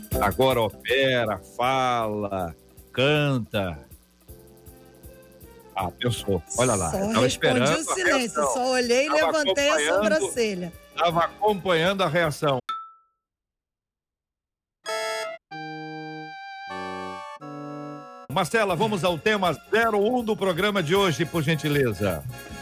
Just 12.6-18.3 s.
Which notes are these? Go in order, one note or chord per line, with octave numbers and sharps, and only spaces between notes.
E6
A4 E5 F5 G#6
D#3 G5
F#2 D5 A5 C#6
D3 B3 C#5 E6